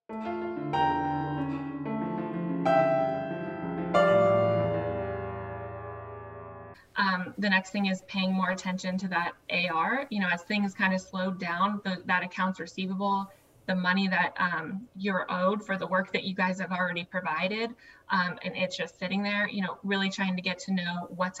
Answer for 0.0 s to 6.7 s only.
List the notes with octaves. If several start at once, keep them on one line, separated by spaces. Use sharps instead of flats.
A3
F4
F4
D3
E2 G5 A#5
D3
D3
D3
C#4
C#4
D3
A3
F3
F3
F3
C#3
D3 E5 G5
D3
G2
G2
F3
F3
C#2
F3
G3 D5 F5
A2
A2
E3
E2
E2
G3